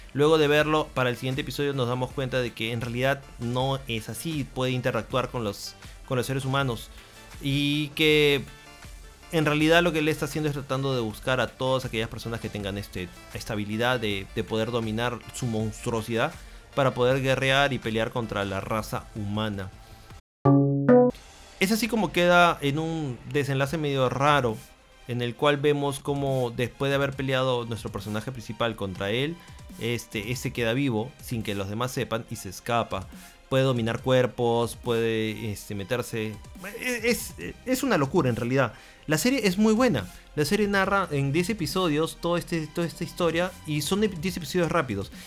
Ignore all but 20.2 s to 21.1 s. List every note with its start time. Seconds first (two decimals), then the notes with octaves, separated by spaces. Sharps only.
20.45 C#3
20.89 B3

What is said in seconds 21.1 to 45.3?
Es así como queda en un desenlace medio raro, en el cual vemos como después de haber peleado nuestro personaje principal contra él, este, este queda vivo sin que los demás sepan y se escapa puede dominar cuerpos, puede este, meterse. Es, es, una locura en realidad. La serie es muy buena. La serie narra en 10 episodios este, toda esta historia y son 10 episodios rápidos.